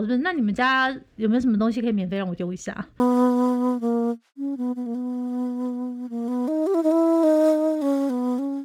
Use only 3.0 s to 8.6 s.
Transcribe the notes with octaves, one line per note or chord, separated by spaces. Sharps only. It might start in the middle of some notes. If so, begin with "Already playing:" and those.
Already playing: B3
A#3
C#4
B3
B3
A#3
B3
A#3
B3
D#4
G4
E4
D#4
E4
D#4
C#4
B3
C#4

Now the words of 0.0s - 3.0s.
是不是？那你们家有没有什么东西可以免费让我丢一下？